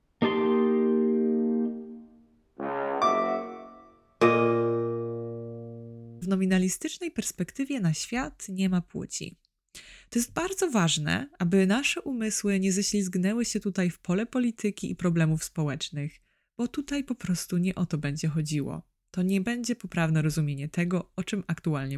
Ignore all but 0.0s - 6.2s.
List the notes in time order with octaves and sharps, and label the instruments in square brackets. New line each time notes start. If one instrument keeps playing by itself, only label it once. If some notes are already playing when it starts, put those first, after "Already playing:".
[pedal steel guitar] A#3 D#4 G4 A5 C6
[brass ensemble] C#2
[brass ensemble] F#1 F#4 E5 [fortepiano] D6
[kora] A#2 A#3 D#5